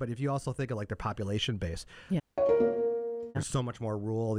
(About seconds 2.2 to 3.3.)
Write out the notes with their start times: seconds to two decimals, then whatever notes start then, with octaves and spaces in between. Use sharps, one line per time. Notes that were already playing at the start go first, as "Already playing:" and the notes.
2.38 C#5
2.49 A#4
2.60 A#3